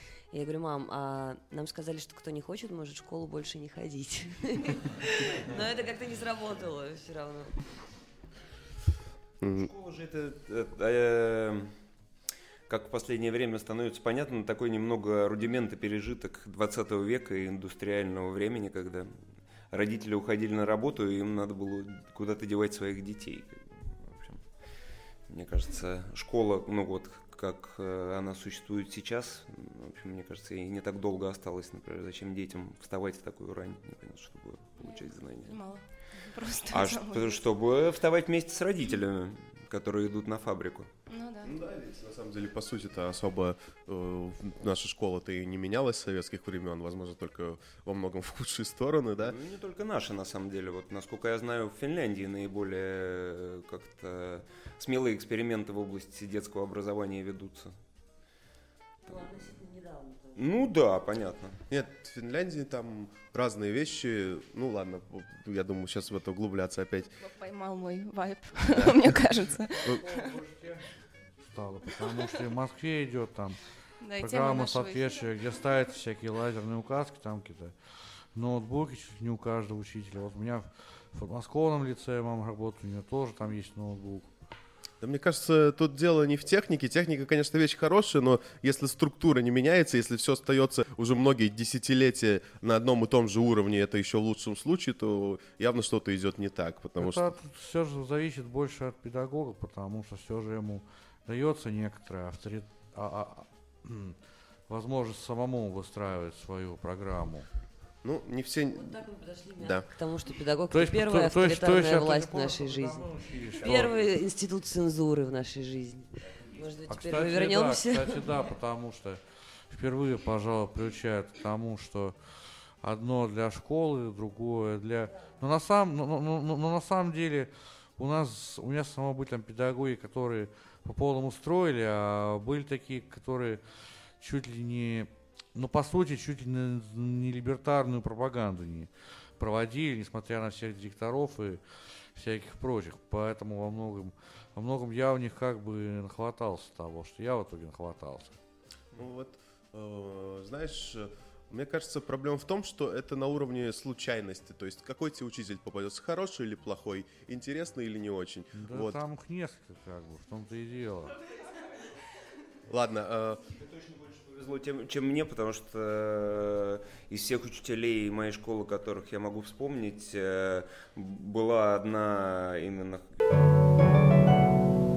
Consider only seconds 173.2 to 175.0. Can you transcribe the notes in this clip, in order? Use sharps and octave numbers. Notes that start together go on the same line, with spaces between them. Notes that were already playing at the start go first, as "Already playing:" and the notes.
Already playing: A4 B4
F#2 D3 A3 C#5
E1 D2 C#3 F#3 C#5
D5
E5
B2 A3 F#5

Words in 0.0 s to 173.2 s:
Я говорю, мам, а нам сказали, что кто не хочет, может в школу больше не ходить. Но это как-то не сработало все равно. Школа же это, э, как в последнее время становится понятно, такой немного рудимент и пережиток 20 века и индустриального времени, когда родители уходили на работу, и им надо было куда-то девать своих детей. Мне кажется, школа, ну вот, как э, она существует сейчас, в общем, мне кажется, и не так долго осталось, например, зачем детям вставать в такую рань, например, чтобы получать знания. Мало. Просто А забыла. что- чтобы вставать вместе с родителями, которые идут на фабрику. Ну да. Ну да, ведь на самом деле, по сути-то особо э, наша школа-то и не менялась с советских времен, возможно, только во многом в худшие стороны, да? Ну, не только наши, на самом деле. Вот, насколько я знаю, в Финляндии наиболее э, как-то смелые эксперименты в области детского образования ведутся. Ну, относительно недавно тоже. Ну да, понятно. Нет, в Финляндии там разные вещи. Ну ладно, я думаю, сейчас в это углубляться опять. Поймал мой вайп, мне кажется. Стало, потому что и в Москве идет там программа соответствия, где ставят всякие лазерные указки, там какие-то ноутбуки чуть не у каждого учителя. Вот у меня в подмосковном лице мама работает, у нее тоже там есть ноутбук. Да мне кажется, тут дело не в технике. Техника, конечно, вещь хорошая, но если структура не меняется, если все остается уже многие десятилетия на одном и том же уровне, это еще в лучшем случае, то явно что-то идет не так, потому что... Это все же зависит больше от педагога, потому что все же ему дается некоторая авторит... а- а- м, возможность самому выстраивать свою программу. Ну, не все... Вот так мы подошли Да. к тому, что педагог То это первая то- то есть- то есть авторитарная это власть в нашей жизни. Первый институт цензуры в нашей жизни. Может быть, А, теперь кстати, мы вернемся. Да, кстати, да, потому что впервые, пожалуй, приучают к тому, что одно для школы, другое для... Но на самом, но, но- но- но на самом деле у нас, у меня самого были там педагоги, которые по полному строили, а были такие, которые чуть ли не, ну, по сути, чуть ли не, не либертарную пропаганду не проводили, несмотря на всех директоров и всяких прочих. Поэтому во многом, во многом я у них как бы нахватался того, что я в итоге нахватался. Ну вот, э, знаешь, мне кажется, проблема в том, что это на уровне случайности. То есть, какой тебе учитель попадется, хороший или плохой, интересный или не очень. Да вот. там их несколько, как бы, в том-то и дело. Ладно, э, повезло тем, чем мне, потому что э, из всех учителей моей школы, которых я могу вспомнить, э, была одна именно